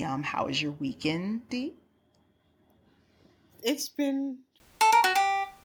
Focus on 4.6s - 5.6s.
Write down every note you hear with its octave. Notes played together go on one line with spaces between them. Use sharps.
A4
A#4
F#4
G4